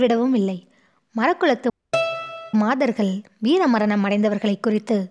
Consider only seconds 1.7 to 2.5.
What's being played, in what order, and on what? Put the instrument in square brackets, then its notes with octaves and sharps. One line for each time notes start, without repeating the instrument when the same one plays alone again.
[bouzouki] E5